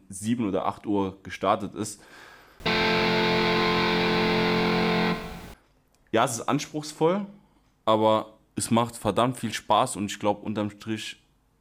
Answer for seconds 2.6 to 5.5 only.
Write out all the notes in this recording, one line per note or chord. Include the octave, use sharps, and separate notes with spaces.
F3 A3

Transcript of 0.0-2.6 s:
7 oder 8 Uhr gestartet ist.